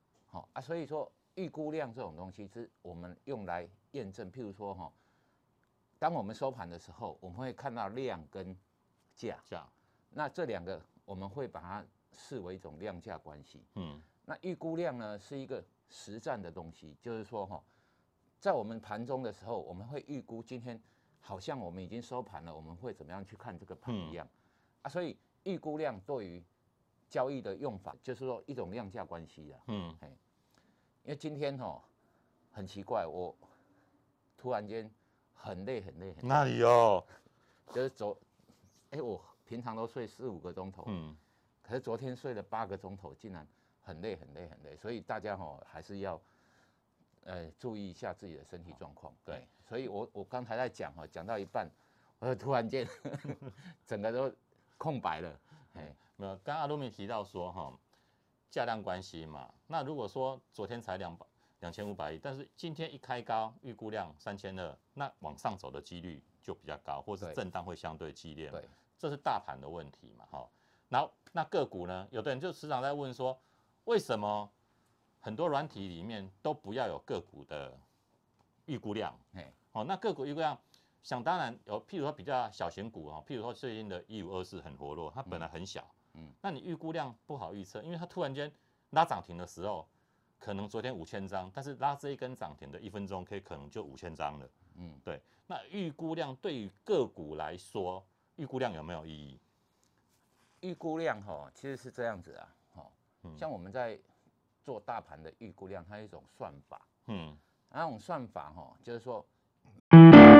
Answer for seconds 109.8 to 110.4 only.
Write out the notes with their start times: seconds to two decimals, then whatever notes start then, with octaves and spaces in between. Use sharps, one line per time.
109.93 E3
110.13 A2 D4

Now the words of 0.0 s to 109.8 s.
好、啊，所以说预估量这种东西是我们用来验证，譬如说哈、当我们收盘的时候，我们会看到量跟价，价，那这两个我们会把它视为一种量价关系。嗯。那预估量呢是一个实战的东西，就是说哈，在我们盘中的时候，我们会预估今天好像我们已经收盘了，我们会怎么样去看这个盘一样、啊？所以预估量对于交易的用法，就是说一种量价关系的。嗯。因为今天哈很奇怪，我突然间很累很累很累，哪里哦？就是昨哎、我平常都睡四五个钟头，嗯，可是昨天睡了八个钟头，竟然很累很累很累，所以大家哈、还是要呃注意一下自己的身体状况。对对，所以我我刚才在讲哈，讲到一半，我就突然间整个都空白了，哎，没有，刚刚阿鲁米提到说哈，价量关系嘛。那如果说昨天才两百两千五百亿，但是今天一开高，预估量三千二，那往上走的几率就比较高，或是震荡会相对激烈嘛。对，这是大盘的问题嘛，哈。然后那个股呢，有的人就时常在问说，为什么很多软体里面都不要有个股的预估量？哎，哦，那个股预估量，想当然有，譬如说比较小型股哦，譬如说最近的一五二四很活络，它本来很小，嗯。嗯，那你预估量不好预测，因为它突然间拉涨停的时候，可能昨天五千张，但是拉这一根涨停的一分钟可以可能就五千张了，嗯，对，那预估量对于个股来说，预估量有没有意义？预估量哈其实是这样子啊，哈，嗯。像我们在做大盘的预估量，它有一种算法，嗯。那种算法哈，就是说